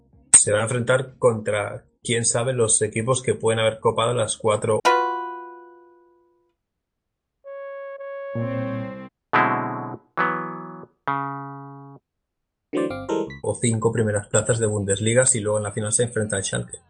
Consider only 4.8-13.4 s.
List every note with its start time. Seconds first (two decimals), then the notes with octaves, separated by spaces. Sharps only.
4.85 F4 F#4 B4
7.46 C#5
7.99 C#5
8.35 C2 A#2 C4
9.33 B2 D3 F#3 G#3 C4 E4
10.17 E3 F#3 B3
11.08 C#3
12.73 D3 E3 F#3 A3 C5 D5
12.90 G1 C4 F5 D6
13.09 E3 G3 G#3 A4 A#4 C5
13.27 C#2 B6